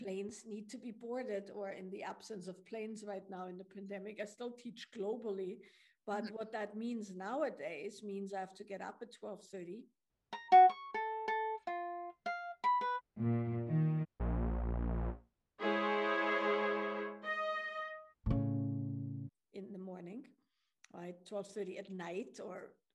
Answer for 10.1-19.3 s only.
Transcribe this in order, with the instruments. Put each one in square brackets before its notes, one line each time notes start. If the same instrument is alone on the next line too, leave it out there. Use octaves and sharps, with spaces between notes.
[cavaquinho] A#5
F#4
C#6
A4
A4
F4
F5
B5
B4
[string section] A#2
D#3
[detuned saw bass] A#1
[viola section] G#3 E4 G#4 C5 C#5
D#5
[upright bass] A2 C#3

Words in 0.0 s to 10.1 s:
planes need to be boarded or in the absence of planes right now in the pandemic i still teach globally but mm-hmm. what that means nowadays means i have to get up at 12.30